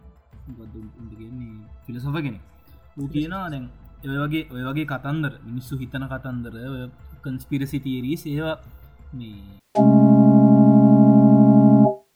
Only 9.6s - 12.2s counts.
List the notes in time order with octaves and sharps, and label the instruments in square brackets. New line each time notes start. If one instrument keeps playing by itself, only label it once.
[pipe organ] C3 G#3 A3 C#4